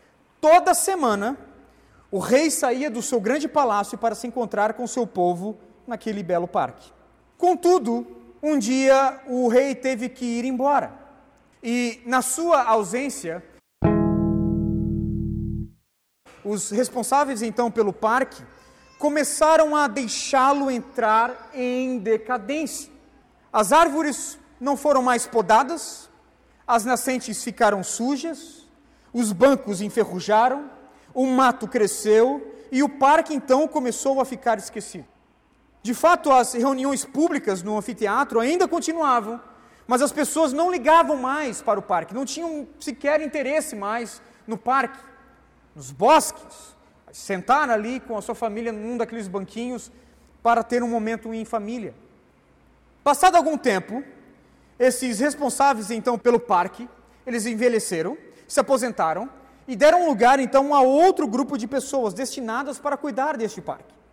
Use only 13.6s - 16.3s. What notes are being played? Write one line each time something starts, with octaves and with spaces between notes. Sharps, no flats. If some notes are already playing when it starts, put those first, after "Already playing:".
D1 E3 G#3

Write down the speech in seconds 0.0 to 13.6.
Toda semana, o rei saía do seu grande palácio para se encontrar com seu povo naquele belo parque. Contudo, um dia o rei teve que ir embora. E, na sua ausência,